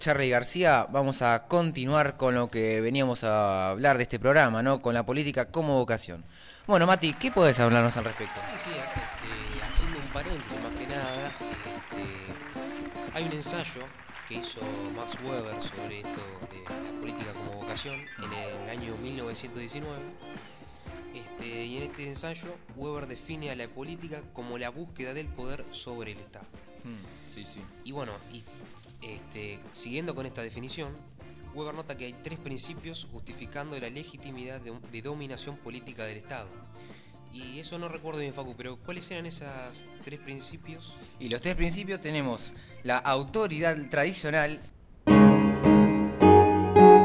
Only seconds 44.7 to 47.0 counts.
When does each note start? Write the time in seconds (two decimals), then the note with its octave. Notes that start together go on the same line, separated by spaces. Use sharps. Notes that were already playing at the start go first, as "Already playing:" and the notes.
45.07 D#2 C#3 G#3 D#4
45.63 D#2 C#3 G#3 D#4
46.20 F#2 F#3 D#4 G#4
46.76 F#3 D#4 G#4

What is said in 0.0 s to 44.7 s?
Charlie García, vamos a continuar con lo que veníamos a hablar de este programa, ¿no? Con la política como vocación. Bueno, Mati, ¿qué puedes hablarnos al respecto? Sí, sí, este, haciendo un paréntesis más que nada, este, hay un ensayo que hizo Max Weber sobre esto de la política como vocación en el año 1919. Este, y en este ensayo, Weber define a la política como la búsqueda del poder sobre el Estado. sí, sí. Y bueno, y, este, siguiendo con esta definición, Weber nota que hay tres principios justificando la legitimidad de, de dominación política del Estado. Y eso no recuerdo bien, Facu, pero ¿cuáles eran esos tres principios? Y los tres principios tenemos la autoridad tradicional,